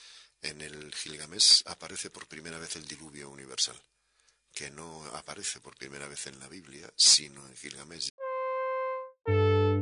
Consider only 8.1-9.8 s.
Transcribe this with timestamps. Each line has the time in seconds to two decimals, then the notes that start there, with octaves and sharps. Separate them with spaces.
8.21 C5
9.27 G2 A4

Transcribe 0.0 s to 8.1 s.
en el Gilgamesh aparece por primera vez el diluvio universal. Que no aparece por primera vez en la Biblia, sino en Gilgamesh,